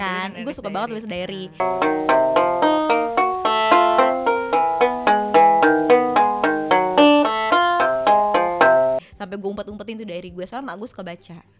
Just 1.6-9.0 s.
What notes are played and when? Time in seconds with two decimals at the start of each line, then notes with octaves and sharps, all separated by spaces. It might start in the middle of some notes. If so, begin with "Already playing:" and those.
Already playing: C3 F#3
1.82 D#3
2.09 C3
2.36 F3
2.62 D#4
2.90 A#3
3.17 F#4
3.45 A3
3.71 F4
3.98 C4
4.26 A#4
4.53 E3
4.81 B3
5.07 G#3
5.34 E3
5.62 D#3
5.90 B3
6.16 G#3
6.44 D#3
6.71 F#3
6.98 D4
7.25 A3
7.52 F4
7.80 C3
8.07 G#3
8.34 F3
8.61 C3